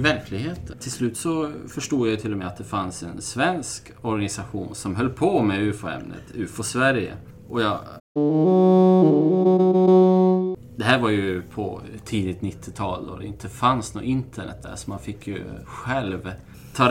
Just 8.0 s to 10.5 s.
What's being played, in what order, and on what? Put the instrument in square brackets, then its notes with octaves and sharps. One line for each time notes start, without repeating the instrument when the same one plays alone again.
[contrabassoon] D3
D#3
F#3
D#3
D3
D#3
F#3
F#3
F#3
F#3
F#3